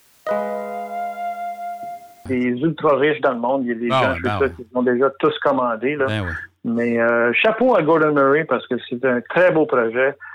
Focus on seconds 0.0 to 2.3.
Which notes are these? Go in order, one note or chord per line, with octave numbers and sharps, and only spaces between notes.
G#3 B4 D#5 F5